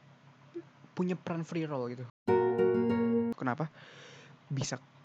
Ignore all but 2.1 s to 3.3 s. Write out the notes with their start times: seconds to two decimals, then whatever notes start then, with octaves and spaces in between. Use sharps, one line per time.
2.27 A#2 F#4 A#4
2.58 F#4 A#4
2.74 A#3
2.89 A#4 C#5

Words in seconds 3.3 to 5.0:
Kenapa? Bisa